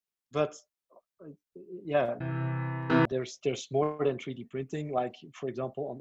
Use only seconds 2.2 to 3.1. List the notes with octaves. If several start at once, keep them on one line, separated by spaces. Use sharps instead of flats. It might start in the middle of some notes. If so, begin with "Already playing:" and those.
Already playing: C3 E3
C3 E3